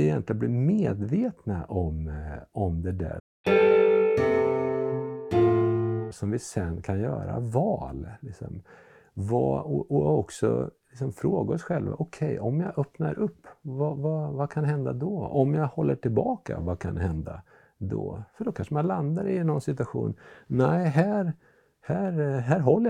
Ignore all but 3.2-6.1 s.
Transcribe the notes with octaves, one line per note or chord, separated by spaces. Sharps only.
G3 A4 B4
C3
A2 F4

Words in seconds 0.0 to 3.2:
egentligen blir medvetna om, eh, om det där